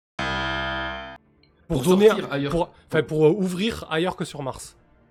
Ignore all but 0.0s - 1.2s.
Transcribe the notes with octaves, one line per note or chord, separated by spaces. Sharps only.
C2